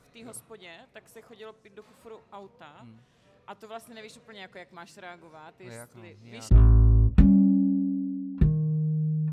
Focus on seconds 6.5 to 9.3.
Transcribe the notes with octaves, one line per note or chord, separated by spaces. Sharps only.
A1
G3 C#4
D#3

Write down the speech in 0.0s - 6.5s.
v té hospodě, tak se chodilo pít do kufru auta. A to vlastně nevíš úplně, jako jak máš reagovat, No jak jestli, no, víš, nějak,